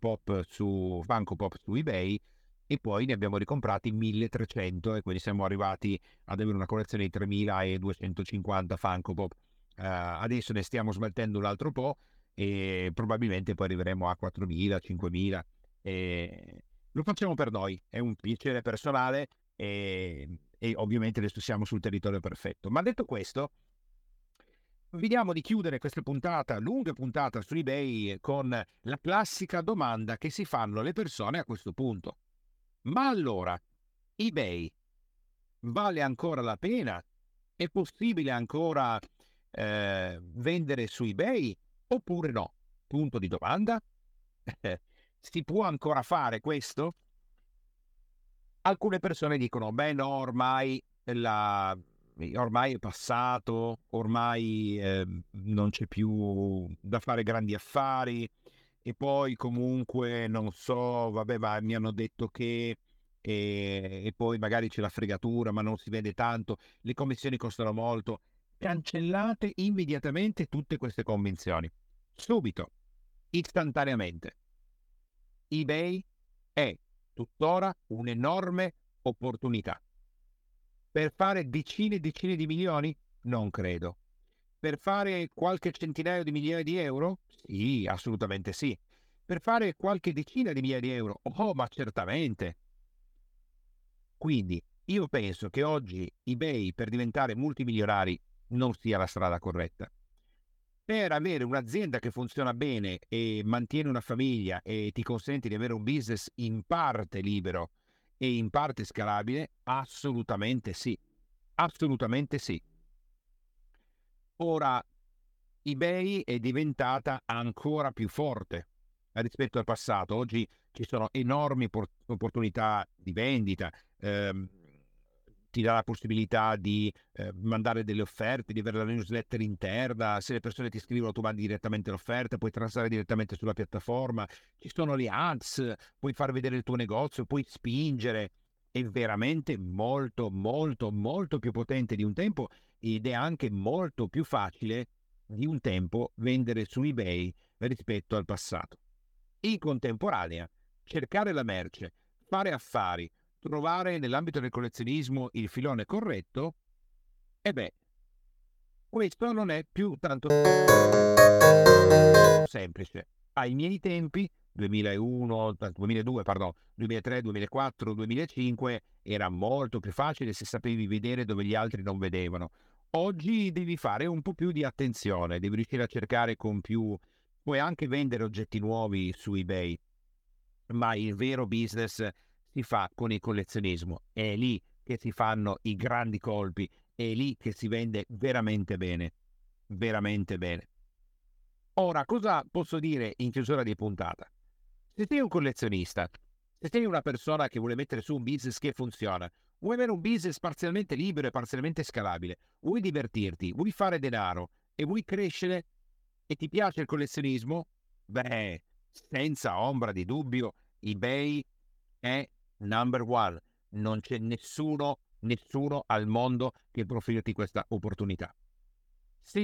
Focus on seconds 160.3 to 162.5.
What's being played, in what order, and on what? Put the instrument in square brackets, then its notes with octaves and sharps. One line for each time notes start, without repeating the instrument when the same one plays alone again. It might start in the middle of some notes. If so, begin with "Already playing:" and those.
Already playing: [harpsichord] D3
F#3
G#2 B4 C#5
G#2
G#2 C#5 D#5
D#3 B4 C#5
F#2 A#4 C5
D#3
G#3 C5
B4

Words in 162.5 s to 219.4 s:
semplice. Ai miei tempi, 2001, 2002, pardon, 2003, 2004, 2005, era molto più facile se sapevi vedere dove gli altri non vedevano. Oggi devi fare un po' più di attenzione, devi riuscire a cercare con più... Puoi anche vendere oggetti nuovi su eBay, ma il vero business si fa con il collezionismo. È lì che si fanno i grandi colpi, è lì che si vende veramente bene, veramente bene. Ora, cosa posso dire in chiusura di puntata? Se sei un collezionista, se sei una persona che vuole mettere su un business che funziona, vuoi avere un business parzialmente libero e parzialmente scalabile, vuoi divertirti, vuoi fare denaro e vuoi crescere e ti piace il collezionismo, beh, senza ombra di dubbio, eBay è number one. Non c'è nessuno, nessuno al mondo che può questa opportunità. Se